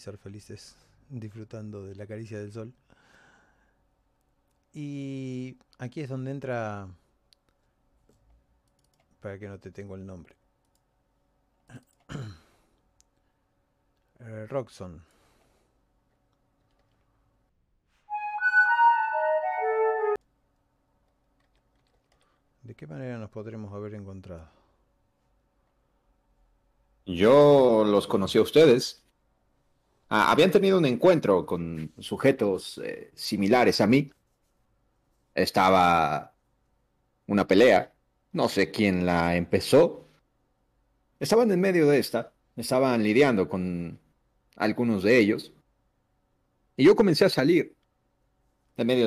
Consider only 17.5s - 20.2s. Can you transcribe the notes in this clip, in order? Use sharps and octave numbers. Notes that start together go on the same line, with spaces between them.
G#5
F#6
A#5
A5
D#5
F#5
A4
G#4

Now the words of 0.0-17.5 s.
ser felices disfrutando de la caricia del sol. Y aquí es donde entra, para que no te tengo el nombre, eh, Roxon.